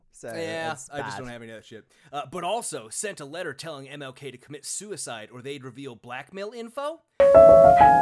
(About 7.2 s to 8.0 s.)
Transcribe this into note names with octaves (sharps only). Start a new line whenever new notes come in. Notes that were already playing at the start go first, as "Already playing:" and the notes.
Already playing: C#5
E5
C#5
F5
G#5